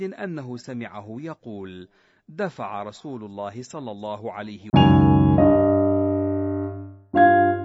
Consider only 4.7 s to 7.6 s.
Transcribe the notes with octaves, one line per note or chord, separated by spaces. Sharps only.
C#2 F#2 D#3 G#5 F7
G2 D#5
G2 F4 F5 G#6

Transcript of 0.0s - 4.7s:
أنه سمعه يقول: دفع رسول الله صلى الله عليه